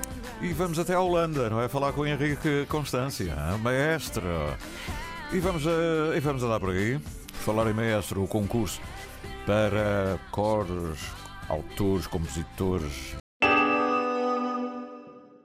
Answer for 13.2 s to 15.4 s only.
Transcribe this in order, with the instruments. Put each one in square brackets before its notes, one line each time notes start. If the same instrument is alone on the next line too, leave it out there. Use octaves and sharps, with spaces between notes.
[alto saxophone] B3 [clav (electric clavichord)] D4 G4 G#4 [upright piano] E7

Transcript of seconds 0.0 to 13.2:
E vamos até a Holanda, não é? Falar com o Henrique Constância, maestro. E vamos, a, e vamos andar por aí. Falar em maestro, o concurso para cores, autores, compositores